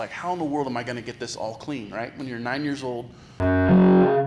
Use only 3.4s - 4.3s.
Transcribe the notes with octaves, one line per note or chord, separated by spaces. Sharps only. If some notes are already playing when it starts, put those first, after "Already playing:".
Already playing: F#2
C#3 F#3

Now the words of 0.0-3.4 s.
Like, how in the world am I going to get this all clean, right? When you're nine years old,